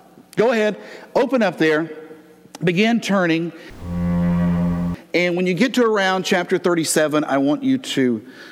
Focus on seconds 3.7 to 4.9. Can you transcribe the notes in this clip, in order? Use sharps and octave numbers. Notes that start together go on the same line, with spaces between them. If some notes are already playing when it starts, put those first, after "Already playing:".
F2